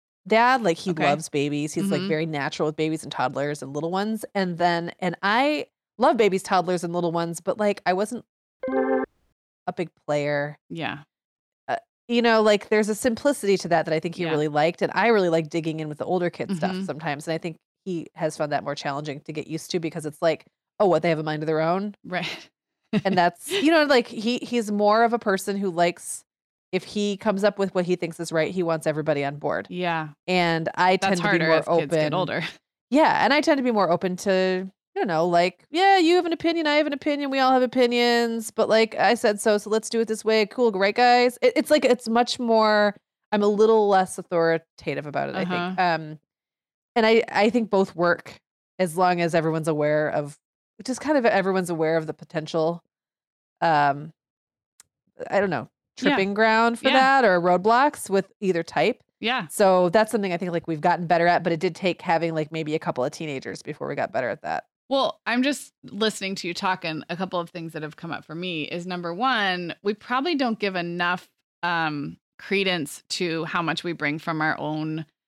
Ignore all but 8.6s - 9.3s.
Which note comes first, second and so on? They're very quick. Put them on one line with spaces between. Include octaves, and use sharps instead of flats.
C5 C4 G4 A4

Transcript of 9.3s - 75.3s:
a big player. yeah You know, like there's a simplicity to that that I think he Yeah. really liked. And I really like digging in with the older kid stuff Mhm. sometimes. And I think he has found that more challenging to get used to because it's like, oh, what they have a mind of their own. right and that's you know like he he's more of a person who likes if he comes up with what he thinks is right he wants everybody on board. Yeah. And i tend that's to be harder more as open kids get older. Yeah and i tend to be more open to you know like yeah you have an opinion i have an opinion we all have opinions. But like i said so so let's do it this way cool right guys. It, it's like it's much more i'm a little less authoritative about it i think. Um and i i think both work as long as everyone's aware of just kind of everyone's aware of the potential um i don't know Yeah. tripping ground for Yeah. that or roadblocks with either type Yeah. So that's something I think like we've gotten better at, but it did take having like maybe a couple of teenagers before we got better at that. Well, I'm just listening to you talk, and a couple of things that have come up for me is number one, we probably don't give enough um, credence to how much we bring from our own